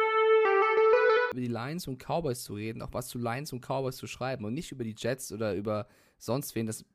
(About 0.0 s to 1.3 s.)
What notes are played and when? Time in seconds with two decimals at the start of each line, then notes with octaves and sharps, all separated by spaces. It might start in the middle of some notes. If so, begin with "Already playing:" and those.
Already playing: A4
0.45 G4
0.62 A4
0.77 A4
0.93 B4
1.09 A4
1.17 B4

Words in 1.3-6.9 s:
über die Lions und Cowboys zu reden, auch was zu Lions und Cowboys zu schreiben und nicht über die Jets oder über sonst wen. Das